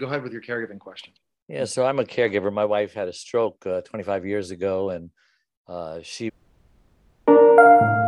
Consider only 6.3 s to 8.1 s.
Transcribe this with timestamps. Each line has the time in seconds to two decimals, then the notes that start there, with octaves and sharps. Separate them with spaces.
7.28 D4 A#4
7.58 F5
7.81 A2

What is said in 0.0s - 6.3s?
go ahead with your caregiving question. Yeah. So, I'm a caregiver. My wife had a stroke uh, 25 years ago, and uh, she